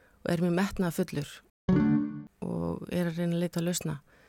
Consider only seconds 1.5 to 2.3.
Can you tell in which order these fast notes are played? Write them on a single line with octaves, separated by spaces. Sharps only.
F#3 D3 D4 A3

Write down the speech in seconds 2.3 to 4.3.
og er að reyna að leita að lusna